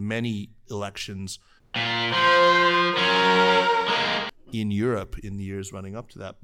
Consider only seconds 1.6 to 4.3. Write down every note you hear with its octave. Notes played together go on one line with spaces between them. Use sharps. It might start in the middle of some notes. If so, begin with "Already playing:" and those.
A#2
F3 C5
F#3 C#4 A#4
G#3 A#3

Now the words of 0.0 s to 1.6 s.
many elections